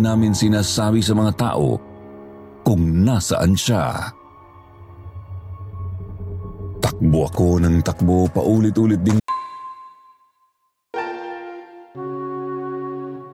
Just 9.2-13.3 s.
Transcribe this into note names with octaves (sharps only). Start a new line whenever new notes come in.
C6
F4 A#4 G5 A5
C#3 F#4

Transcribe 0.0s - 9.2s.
namin sinasabi sa mga tao kung nasaan siya? Takbo ako ng takbo, paulit-ulit ding